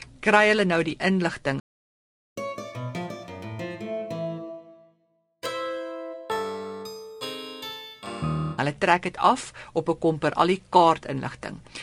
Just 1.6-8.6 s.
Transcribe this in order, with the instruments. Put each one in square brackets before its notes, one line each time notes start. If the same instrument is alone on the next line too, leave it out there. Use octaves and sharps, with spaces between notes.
[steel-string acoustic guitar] C#5
D5
B2
F3
D5
F#2
A2
F3
A3
E3
[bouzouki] E4 C5 E5
[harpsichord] G2 E5 [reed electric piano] A4
[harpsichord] D#6
C4 D#4 G#4
A4
G2 A#2
[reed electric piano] D#2 D#6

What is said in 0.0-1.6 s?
kry hulle nou die inligting.